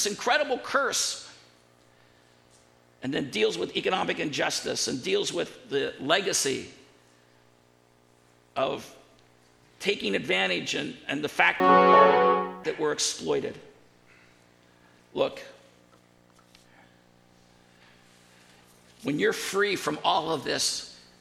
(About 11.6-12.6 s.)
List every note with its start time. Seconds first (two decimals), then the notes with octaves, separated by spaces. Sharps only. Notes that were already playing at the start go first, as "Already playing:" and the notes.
Already playing: F#3 C#4 F#4
11.68 G#4 B4
11.93 A4 C#5
12.09 G#4 B4